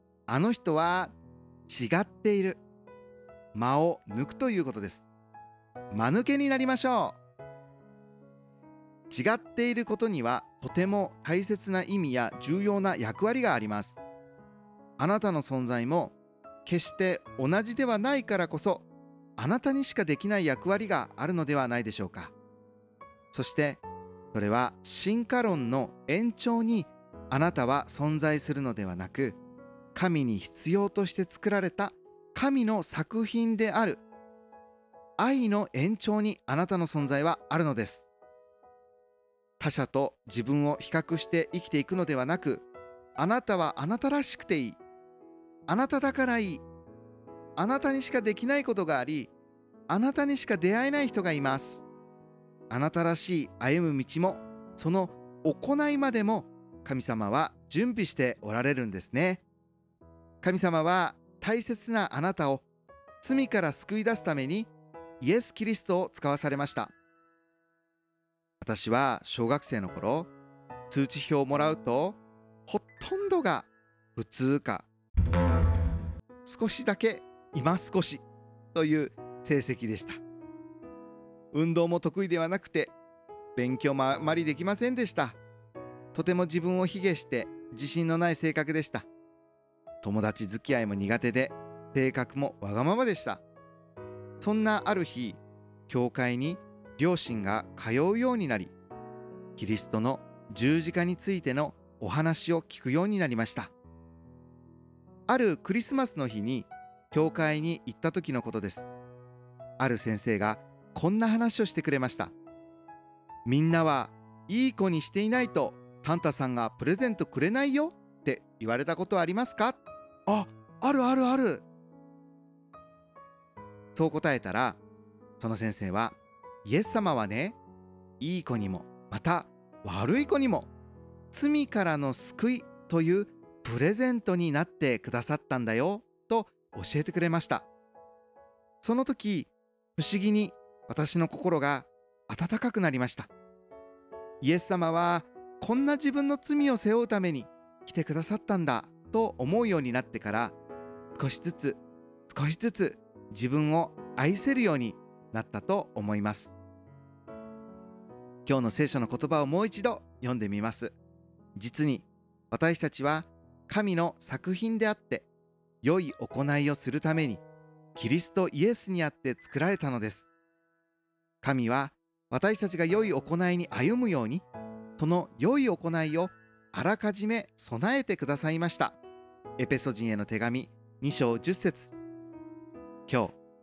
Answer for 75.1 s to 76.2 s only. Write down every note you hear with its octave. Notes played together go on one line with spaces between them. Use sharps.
F2
E2
F2
E2
E2
E2
E2